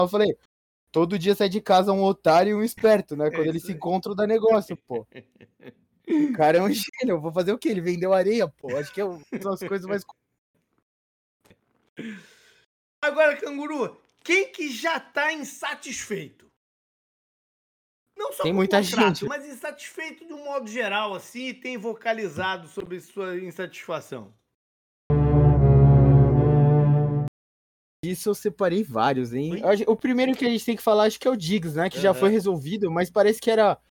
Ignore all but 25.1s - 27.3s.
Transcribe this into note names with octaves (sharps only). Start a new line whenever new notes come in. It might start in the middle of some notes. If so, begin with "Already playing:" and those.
Already playing: C#2 B2 D3
C#3
D3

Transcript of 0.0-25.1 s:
Eu falei, todo dia sai de casa um otário e um esperto, né? Quando é eles se encontram, dá negócio, pô. O cara é um gênio. Eu vou fazer o quê? Ele vendeu areia, pô. Acho que é uma das coisas mais. Agora, canguru, quem que já tá insatisfeito? Não só tem muita contrato, gente. mas insatisfeito de um modo geral, assim, e tem vocalizado sobre sua insatisfação.